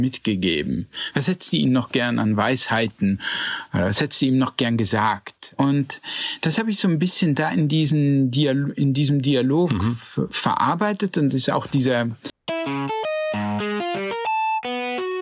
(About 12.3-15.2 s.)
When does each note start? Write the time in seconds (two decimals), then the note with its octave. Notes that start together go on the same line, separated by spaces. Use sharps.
12.49 E4
12.66 C#3
12.89 A4
13.05 D#5
13.34 G#2
13.60 G#3
13.80 F4
13.95 G3
14.11 A#4
14.27 A5
14.65 B3
14.98 F#4